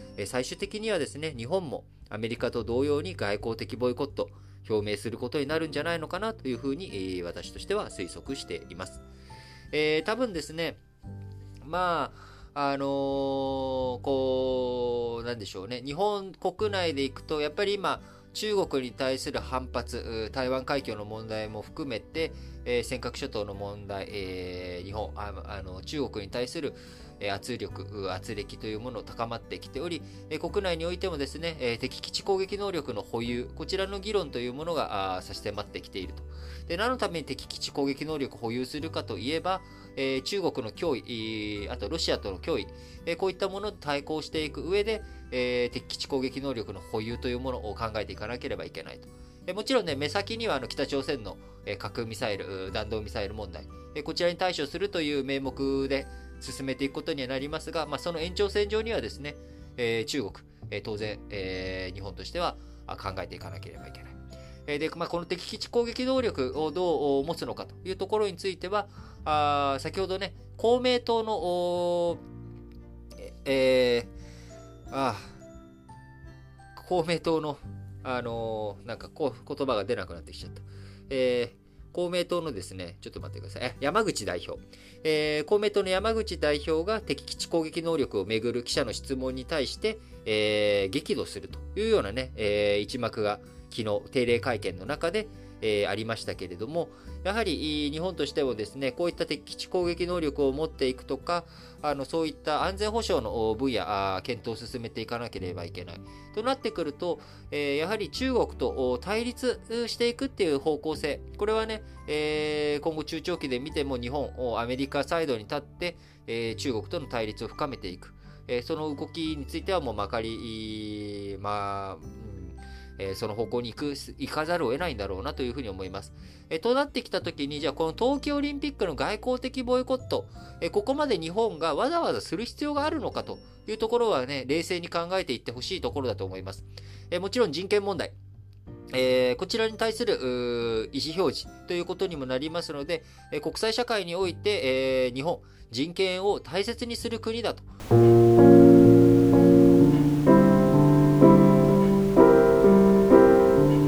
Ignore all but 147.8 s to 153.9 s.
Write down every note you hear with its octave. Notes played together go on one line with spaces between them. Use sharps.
A#2
F3 A#3 C#4
A#2
F3 A#3 C#4
D3
G3 C4 E4
D3
G3 C4 E4
G3
C4 E4 G4 A#4
G3
C4 E4 G4 A#4
D3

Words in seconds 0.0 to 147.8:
え最終的にはですね、日本もアメリカと同様に外交的ボイコット、表明することになるんじゃないのかなというふうに、私としては推測しています。えー、多分ですね、まあ、あのー、こう、なんでしょうね。日本国内で行くと、やっぱり今、中国に対する反発、台湾海峡の問題も含めて、え、尖閣諸島の問題、え、日本、あの、中国に対する圧力、圧力というものを高まってきており、国内においてもですね、敵基地攻撃能力の保有、こちらの議論というものが差し迫ってきていると。で、何のために敵基地攻撃能力を保有するかといえば、中国の脅威、あとロシアとの脅威、こういったものと対抗していく上で、敵基地攻撃能力の保有というものを考えていかなければいけないと。もちろんね、目先にはあの北朝鮮の核ミサイル、弾道ミサイル問題、こちらに対処するという名目で進めていくことにはなりますが、まあ、その延長線上にはですね、え中国、え当然、え日本としては考えていかなければいけない。えで、まあ、この敵基地攻撃能力をどう持つのかというところについては、あ先ほどね、公明党の、えー、あ公明党のあのー、なんかこう、言葉が出なくなってきちゃった。えー、公明党のですね、ちょっと待ってください。え山口代表。えー、公明党の山口代表が敵基地攻撃能力をめぐる記者の質問に対して、えー、激怒するというようなね、えー、一幕が昨日定例会見の中で、えー、ありましたけれども、やはり日本としてもですね、こういった敵基地攻撃能力を持っていくとか、あの、そういった安全保障の分野、検討を進めていかなければいけない。となってくると、え、やはり中国と対立していくっていう方向性。これはね、え、今後中長期で見ても日本、アメリカサイドに立って、え、中国との対立を深めていく。え、その動きについてはもうまかり、まあ、え、その方向に行く、行かざるを得ないんだろうなというふうに思います。え、となってきたときに、じゃあこの冬季オリンピックの外交的ボイコット、え、ここまで日本がわざわざする必要があるのかというところはね、冷静に考えていってほしいところだと思います。えもちろん人権問題、えー、こちらに対する意思表示ということにもなりますので、え、国際社会において、えー、日本、人権を大切にする国だと